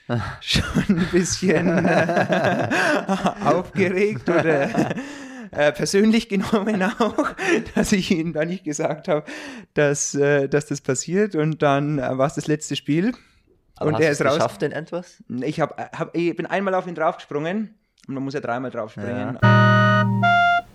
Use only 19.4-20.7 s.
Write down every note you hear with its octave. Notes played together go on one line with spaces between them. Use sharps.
A#2 G3 D#5 A#5 F#6
F5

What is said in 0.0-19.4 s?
schon ein bisschen äh, aufgeregt oder äh, persönlich genommen auch, dass ich ihm da nicht gesagt habe, dass, äh, dass das passiert. Und dann äh, war es das letzte Spiel. Aber und er ist raus. geschafft denn etwas? Ich, hab, hab, ich bin einmal auf ihn draufgesprungen und man muss ja dreimal draufspringen Ja.